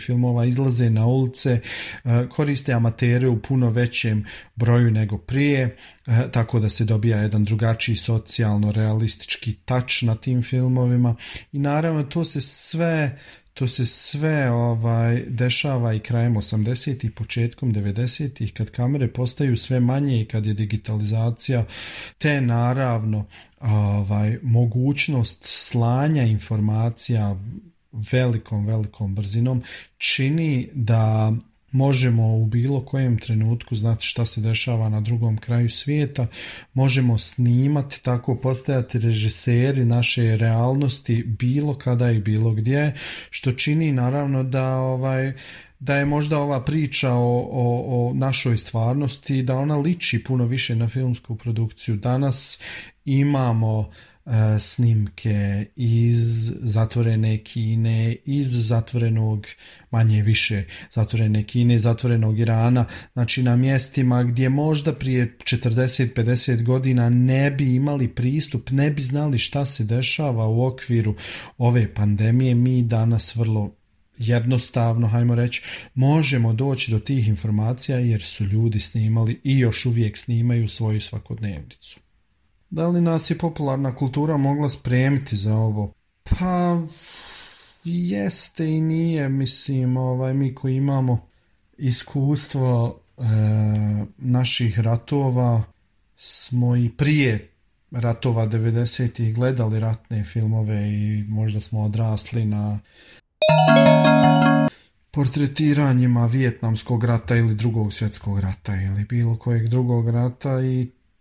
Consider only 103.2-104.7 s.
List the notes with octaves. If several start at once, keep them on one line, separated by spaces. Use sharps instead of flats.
D#5
D#3 E5
F#5
A#3 C#4 E5
C#5
D#3 D#5
A#3 C#4 D#5
D#3 F#5
F#5
A#3 C#4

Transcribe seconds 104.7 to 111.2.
portretiranjima Vijetnamskog rata ili drugog svjetskog rata ili bilo kojeg drugog rata i